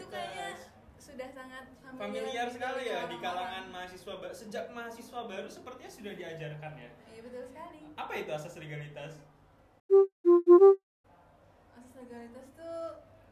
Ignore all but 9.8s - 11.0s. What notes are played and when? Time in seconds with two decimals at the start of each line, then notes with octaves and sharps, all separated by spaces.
9.91 G4
10.25 F4
10.47 F4
10.59 G4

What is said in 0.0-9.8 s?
Itu kayaknya sudah sangat familiar sekali ya di kalangan orang-orang. mahasiswa sejak mahasiswa baru sepertinya sudah diajarkan ya. Iya betul sekali. Apa itu asas legalitas?